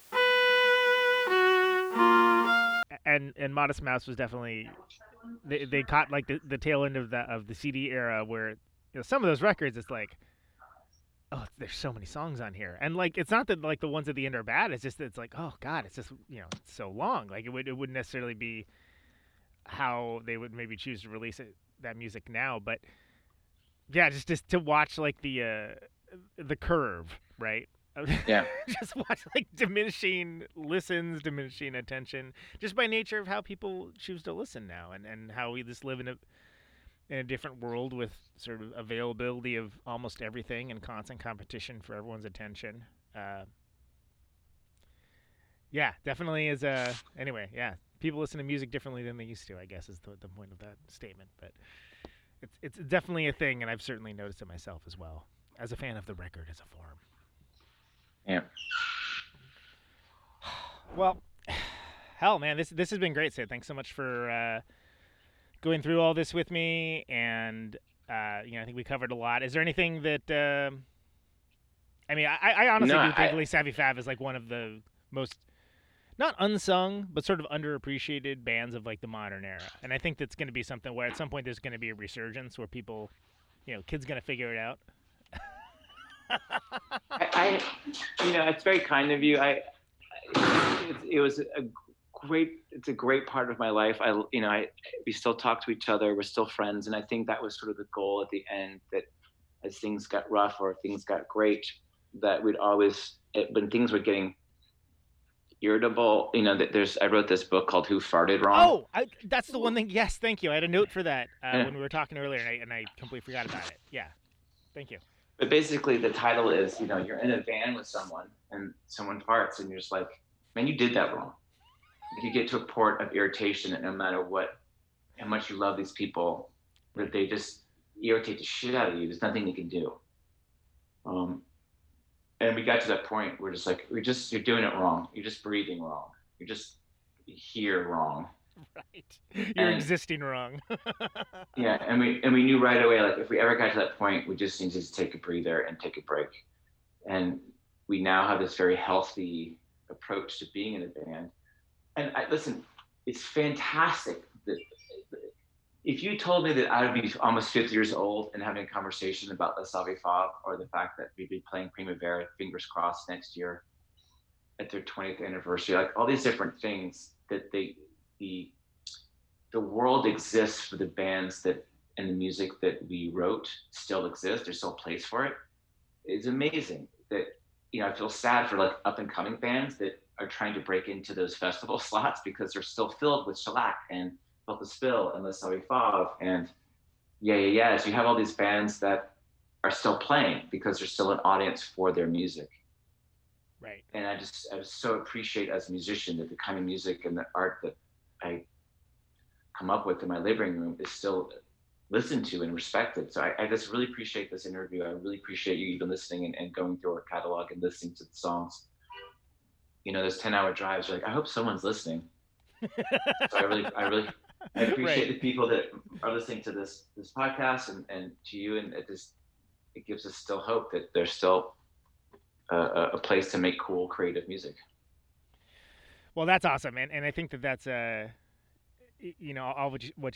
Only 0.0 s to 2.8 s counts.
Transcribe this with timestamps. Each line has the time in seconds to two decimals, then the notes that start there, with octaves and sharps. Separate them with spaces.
0.14 B4
1.29 F#4
1.92 A#3 F4
2.46 F5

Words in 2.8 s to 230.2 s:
and and Modest Mouse was definitely they, they caught like the, the tail end of the of the CD era where you know some of those records it's like oh there's so many songs on here. And like it's not that like the ones at the end are bad it's just it's like oh god it's just you know so long. Like it would it wouldn't necessarily be how they would maybe choose to release it that music now. But yeah just just to watch like the uh the curve right? Yeah. just watch like diminishing listens, diminishing attention, just by nature of how people choose to listen now, and and how we just live in a in a different world with sort of availability of almost everything and constant competition for everyone's attention. Uh, yeah, definitely is a anyway. Yeah, people listen to music differently than they used to. I guess is the, the point of that statement, but it's it's definitely a thing, and I've certainly noticed it myself as well as a fan of the record as a form. Yeah. Well, hell, man, this this has been great, Syd. Thanks so much for uh, going through all this with me, and uh, you know, I think we covered a lot. Is there anything that? um I mean, I, I honestly No, do think I- Les Savy Fav is like one of the most not unsung, but sort of underappreciated bands of like the modern era. And I think that's going to be something where at some point there's going to be a resurgence where people, you know, kids going to figure it out. I, I, you know, it's very kind of you. I, it, it was a great, it's a great part of my life. I, you know, I, we still talk to each other. We're still friends, and I think that was sort of the goal at the end. That as things got rough or things got great, that we'd always it, when things were getting irritable. You know, that there's I wrote this book called Who Farted Wrong. Oh, I, that's the one thing. Yes, thank you. I had a note for that uh, Yeah. when we were talking earlier, and I, and I completely forgot about it. Yeah, thank you. But basically, the title is, you know, you're in a van with someone and someone farts, and you're just like, man, you did that wrong. You get to a port of irritation, that no matter what, how much you love these people, that they just irritate the shit out of you. There's nothing they can do. Um, and we got to that point where just like, we're just, you're doing it wrong. You're just breathing wrong. You're just here wrong. Right, you're And- existing wrong. Yeah, and we and we knew right away like if we ever got to that point, we just needed to take a breather and take a break. And we now have this very healthy approach to being in a band. And I, listen, it's fantastic that if you told me that I would be almost 50 years old and having a conversation about Les Savy Fav or the fact that we'd be playing Primavera, fingers crossed, next year at their 20th anniversary, like all these different things that they, the, the world exists for the bands that and the music that we wrote still exists. There's still a place for it. It's amazing that you know I feel sad for like up and coming bands that are trying to break into those festival slots because they're still filled with shellac and Built to Spill and Les Savy Fav and Yeah Yeah Yeah. So you have all these bands that are still playing because there's still an audience for their music. right. And I just I so appreciate as a musician that the kind of music and the art that I come up with in my living room is still listened to and respected. So I, I just really appreciate this interview. I really appreciate you even listening and, and going through our catalog and listening to the songs. You know, those 10 hour drives, you're like, I hope someone's listening. so I really, I really, I appreciate Right. the people that are listening to this, this podcast and, and to you. And it just, it gives us still hope that there's still a, a a place to make cool, creative music. Well, that's awesome, and and I think that that's uh, you know, all what you, what